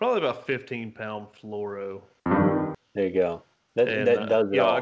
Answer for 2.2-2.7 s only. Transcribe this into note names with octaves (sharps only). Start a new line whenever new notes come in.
F2
G2
D#3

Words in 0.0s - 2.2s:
probably about 15 pound fluoro.